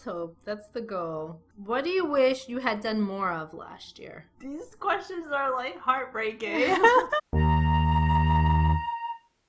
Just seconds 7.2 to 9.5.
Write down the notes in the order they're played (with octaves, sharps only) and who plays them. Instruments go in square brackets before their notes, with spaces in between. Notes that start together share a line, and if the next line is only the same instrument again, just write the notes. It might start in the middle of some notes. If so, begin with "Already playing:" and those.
[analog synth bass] D#2 [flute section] A#5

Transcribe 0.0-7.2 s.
hope. That's the goal. What do you wish you had done more of last year? These questions are like heartbreaking.